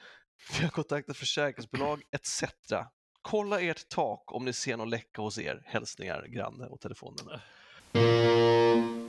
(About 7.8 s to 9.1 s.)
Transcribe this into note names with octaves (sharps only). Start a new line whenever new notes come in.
A#3 F4